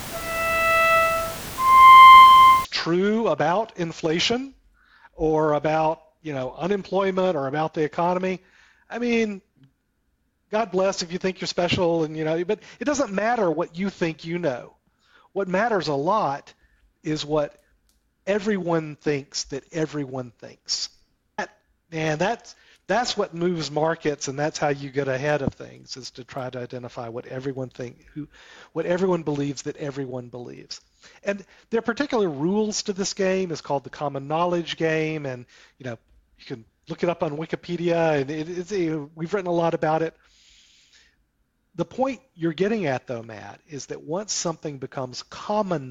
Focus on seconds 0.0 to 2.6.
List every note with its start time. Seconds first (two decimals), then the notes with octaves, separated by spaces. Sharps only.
0.14 E5
1.60 C6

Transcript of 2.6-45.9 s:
true about inflation or about you know unemployment or about the economy. I mean, God bless if you think you're special and you know, but it doesn't matter what you think you know. What matters a lot is what everyone thinks that everyone thinks. And that's that's what moves markets and that's how you get ahead of things is to try to identify what everyone think who what everyone believes that everyone believes. And there are particular rules to this game. It's called the common knowledge game, and you know you can look it up on Wikipedia, and it, it's, we've written a lot about it. The point you're getting at, though, Matt, is that once something becomes common